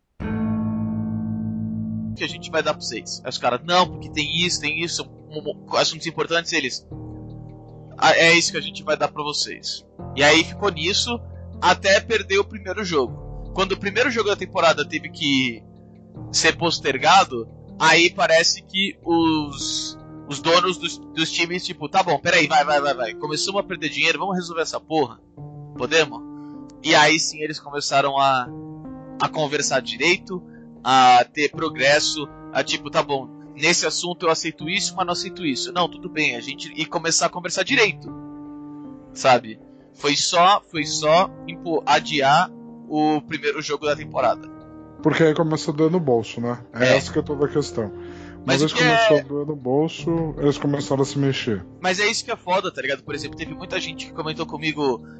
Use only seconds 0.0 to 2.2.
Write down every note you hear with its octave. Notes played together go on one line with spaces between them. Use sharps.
A1 G#2 B2 A3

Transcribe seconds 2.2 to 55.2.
que a gente vai dar pra vocês. Aí os caras, não, porque tem isso, tem isso, assuntos importantes, eles. Ah, é isso que a gente vai dar pra vocês. E aí ficou nisso até perder o primeiro jogo. Quando o primeiro jogo da temporada teve que ser postergado, Aí parece que os, os donos dos, dos times, tipo, tá bom, peraí, vai, vai, vai, vai. Começamos a perder dinheiro, vamos resolver essa porra. Podemos? E aí sim eles começaram a, a conversar direito, a ter progresso, a tipo, tá bom, nesse assunto eu aceito isso, mas não aceito isso. Não, tudo bem, a gente e começar a conversar direito. Sabe? Foi só, foi só impor, adiar o primeiro jogo da temporada. Porque aí começa a doer no bolso, né? É, é. essa que é toda a questão. Mas eles começou é... a doer no bolso, eles começaram a se mexer. Mas é isso que é foda, tá ligado? Por exemplo, teve muita gente que comentou comigo